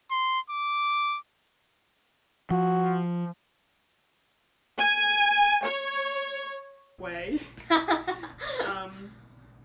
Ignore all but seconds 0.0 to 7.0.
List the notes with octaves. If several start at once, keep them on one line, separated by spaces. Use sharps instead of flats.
C6
D6
F3 F#4
G#5
C#5